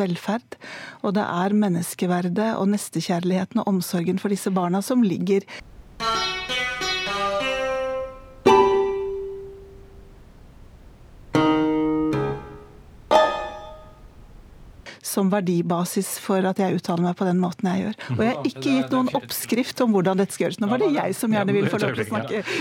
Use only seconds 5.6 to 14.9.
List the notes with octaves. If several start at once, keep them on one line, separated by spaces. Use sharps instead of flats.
A3
F#4
B3
F#4
G3
C4
G4 A5 B5
D#3
C#2
D4 D#5 G#5 A5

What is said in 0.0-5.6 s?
velferd. Og det er menneskeverdet og nestekjærligheten og omsorgen for disse barna som ligger